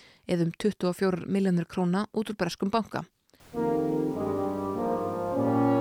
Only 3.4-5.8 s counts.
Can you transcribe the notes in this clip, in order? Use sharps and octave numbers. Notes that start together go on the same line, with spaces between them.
F2 D#3 G3 A#3
G2 G3 G#3
G#2 F3 A#3
A#2 G3 C#4